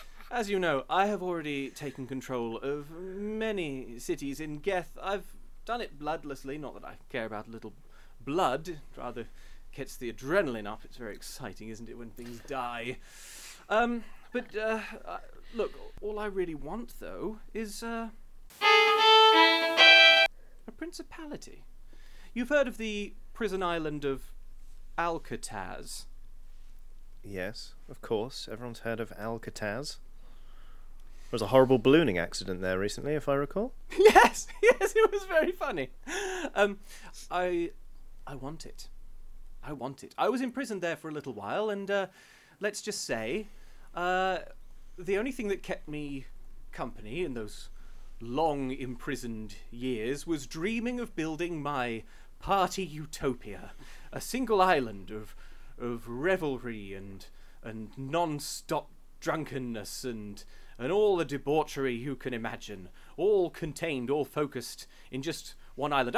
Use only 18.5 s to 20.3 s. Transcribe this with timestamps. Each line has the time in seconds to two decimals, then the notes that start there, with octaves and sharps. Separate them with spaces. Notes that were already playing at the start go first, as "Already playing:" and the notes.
18.62 G#4 A4
18.98 A4
19.34 E4
19.77 E5 G5